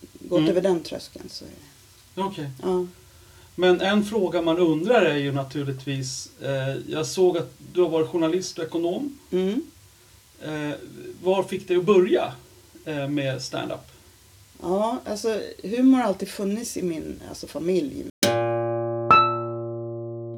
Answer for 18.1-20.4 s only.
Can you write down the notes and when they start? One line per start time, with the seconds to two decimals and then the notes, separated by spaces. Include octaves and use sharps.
18.23 A#2
19.11 E6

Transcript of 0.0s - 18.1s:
gått Mm. över den tröskeln så är det. Okej. Ja. Men en fråga man undrar är ju naturligtvis, eh, jag såg att du har varit journalist och ekonom. Mm. Eh, var fick det att börja eh, med stand-up? Ja, alltså humor har alltid funnits i min alltså, familj.